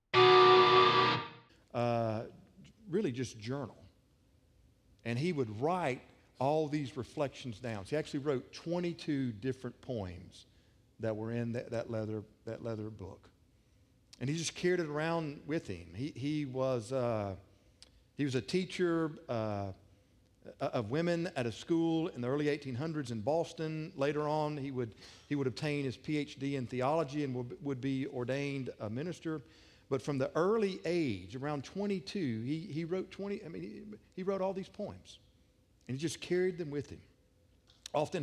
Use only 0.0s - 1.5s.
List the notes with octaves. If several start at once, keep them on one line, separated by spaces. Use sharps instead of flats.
B2 D#3 F#4 D6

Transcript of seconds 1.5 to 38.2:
uh, really just journal. And he would write all these reflections down. So he actually wrote 22 different poems that were in that, that, leather, that leather book. And he just carried it around with him. He, he, was, uh, he was a teacher uh, Uh, of women at a school in the early 1800s in Boston. Later on, he would, he would obtain his PhD in theology and would, would be ordained a minister. But from the early age, around 22, he, he wrote 20, I mean, he, he wrote all these poems. And he just carried them with him. Often